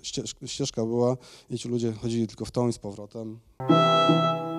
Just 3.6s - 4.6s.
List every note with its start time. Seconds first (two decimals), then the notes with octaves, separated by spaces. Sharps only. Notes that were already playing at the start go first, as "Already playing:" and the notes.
Already playing: C3
3.69 E3 E5
4.09 E3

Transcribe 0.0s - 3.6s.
ścieżka była i ci ludzie chodzili tylko w tą i z powrotem.